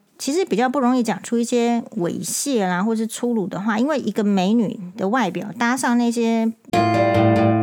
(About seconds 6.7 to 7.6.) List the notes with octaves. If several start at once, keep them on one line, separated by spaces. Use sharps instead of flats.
A2 F4
G3
A2
A2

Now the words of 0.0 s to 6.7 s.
其实比较不容易讲出一些猥亵啦，或是粗鲁的话，因为一个美女的外表搭上那些